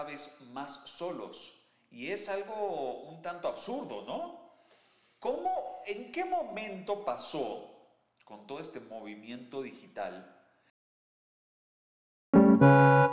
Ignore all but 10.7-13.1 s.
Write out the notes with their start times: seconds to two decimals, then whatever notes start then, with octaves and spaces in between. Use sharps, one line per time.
12.34 G3 A3 C#4
12.61 C#3 C#4 B4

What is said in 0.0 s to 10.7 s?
vez más solos. Y es algo un tanto absurdo, ¿no? ¿Cómo, en qué momento pasó con todo este movimiento digital